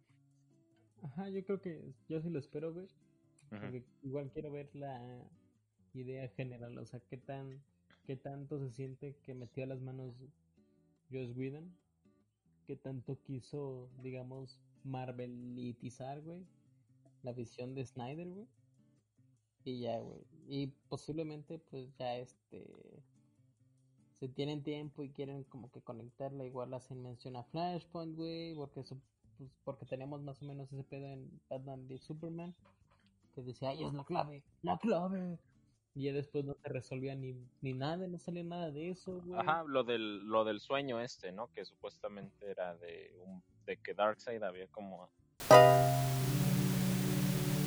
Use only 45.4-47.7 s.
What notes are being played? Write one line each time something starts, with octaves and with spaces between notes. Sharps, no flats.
C3 G4 B4 D#5 F5
D3 F#3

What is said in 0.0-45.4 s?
Ajá, yo creo que yo sí lo espero, güey. Porque igual quiero ver la idea general, o sea, qué tan, qué tanto se siente que metió las manos Joss Whedon, qué tanto quiso, digamos, marvelitizar, güey, la visión de Snyder, güey. Y ya, güey. Y posiblemente, pues ya este. Se tienen tiempo y quieren como que conectarla igual hacen mención a Flashpoint, güey, porque pues, porque tenemos más o menos ese pedo en Batman v Superman, que decía, ay, es la clave, la clave. Y ya después no se resolvía ni, ni nada, no salía nada de eso, güey. Ajá, lo del, lo del sueño este, ¿no? Que supuestamente era de un, de que Darkseid había como